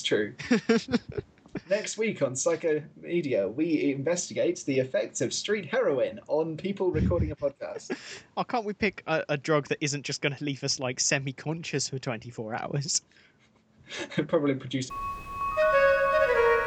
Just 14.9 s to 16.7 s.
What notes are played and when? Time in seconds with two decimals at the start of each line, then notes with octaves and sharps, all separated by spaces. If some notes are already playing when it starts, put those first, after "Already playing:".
Already playing: C#6
15.41 C#6
15.52 D#6
15.57 D#5
15.62 F#6
15.73 C#5
16.12 D#5
16.20 C#5
16.28 B4
16.35 A#4 G#6
16.46 A#6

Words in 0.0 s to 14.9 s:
true. Next week on Psychomedia, we investigate the effects of street heroin on people recording a podcast. Oh, can't we pick a, a drug that isn't just going to leave us like semi-conscious for 24 hours? Probably produce